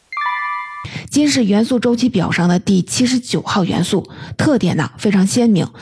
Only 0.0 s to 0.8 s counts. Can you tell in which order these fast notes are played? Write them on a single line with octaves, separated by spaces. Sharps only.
C7 D6 A6 B5